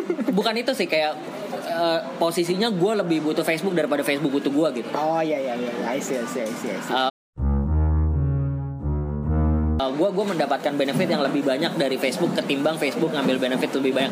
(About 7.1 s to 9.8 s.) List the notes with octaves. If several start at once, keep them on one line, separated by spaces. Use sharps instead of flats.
C#2
D#2
C#3
D2
D#2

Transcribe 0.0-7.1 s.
bukan itu sih kayak eh, posisinya gue lebih butuh Facebook daripada Facebook butuh gue gitu. Oh iya iya iya, I see, I see, I see, I see.